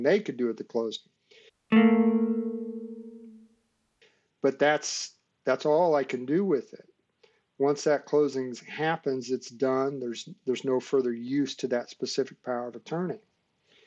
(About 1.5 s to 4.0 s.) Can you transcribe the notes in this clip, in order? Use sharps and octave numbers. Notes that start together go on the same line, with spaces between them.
A3 A#3